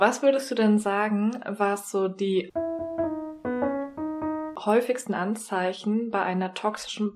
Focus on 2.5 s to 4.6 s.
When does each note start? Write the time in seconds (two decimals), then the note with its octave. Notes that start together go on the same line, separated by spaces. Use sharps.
2.55 E4
2.79 E4
2.98 E4
3.03 D#4
3.45 B3
3.62 C#4
3.97 D#4
4.22 D#4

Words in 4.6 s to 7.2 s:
häufigsten Anzeichen bei einer toxischen